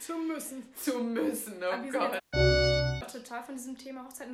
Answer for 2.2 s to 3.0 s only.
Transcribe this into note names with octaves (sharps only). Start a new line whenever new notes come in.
C2 C3 D4 F#4 F#5